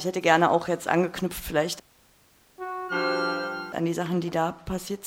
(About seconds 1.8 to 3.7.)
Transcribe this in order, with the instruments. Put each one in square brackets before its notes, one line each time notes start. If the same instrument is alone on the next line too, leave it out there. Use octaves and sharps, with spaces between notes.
[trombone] F#4
[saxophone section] G2 G4 C5 [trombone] F3 [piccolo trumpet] F6